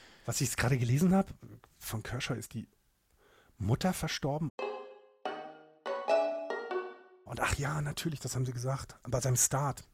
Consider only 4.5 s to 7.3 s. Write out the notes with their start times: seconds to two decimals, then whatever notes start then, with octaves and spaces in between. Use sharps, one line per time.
4.59 G#4 C5
5.25 D#3 F#5
5.86 B4 C#5
6.08 D4 E5 G#5
6.50 A#4
6.71 F#4